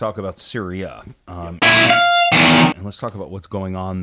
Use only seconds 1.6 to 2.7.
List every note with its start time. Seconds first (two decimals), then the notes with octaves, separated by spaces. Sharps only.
1.63 A#2 E4
1.90 F5
2.32 E2 D#3